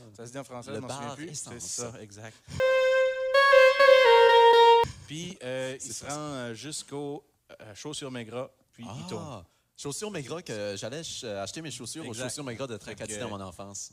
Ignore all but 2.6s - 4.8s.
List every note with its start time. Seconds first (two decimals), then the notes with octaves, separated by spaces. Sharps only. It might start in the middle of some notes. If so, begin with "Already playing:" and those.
Already playing: C5
3.34 C#5
3.52 C5
3.80 C#5
3.87 C5
4.05 A#4
4.29 A#4
4.53 A#4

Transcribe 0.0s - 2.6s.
Ça se dit en français, Le je m'en souviens bar plus. C'est ça, exact.